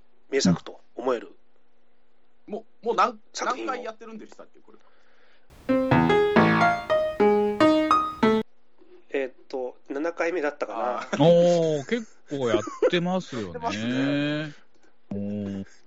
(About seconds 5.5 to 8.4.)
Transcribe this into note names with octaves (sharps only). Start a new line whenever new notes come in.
C4
E2
G#4
A1
F5
D#5
G#3
D#4
D#6
A3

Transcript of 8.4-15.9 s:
えー、っと、7回目だったかな。おー、結構やってますよね。ね